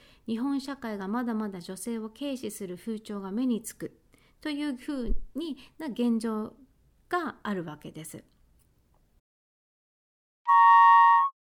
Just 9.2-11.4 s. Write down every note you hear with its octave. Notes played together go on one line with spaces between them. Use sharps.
A#5 C#6